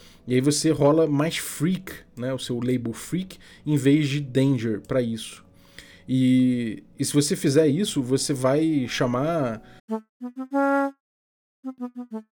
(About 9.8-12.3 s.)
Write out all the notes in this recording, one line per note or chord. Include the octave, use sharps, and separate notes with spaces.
A3
B3
C4
C#4
C4
B3
B3
A3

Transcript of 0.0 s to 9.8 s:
E aí você rola mais freak, né, o seu label freak, em vez de danger para isso. E, e se você fizer isso, você vai chamar.